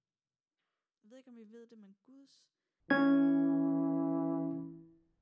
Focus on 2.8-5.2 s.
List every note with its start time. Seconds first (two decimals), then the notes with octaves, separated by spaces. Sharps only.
2.90 E3 C#4 G#6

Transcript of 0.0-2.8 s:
Jeg ved ikke, om I ved det, men Guds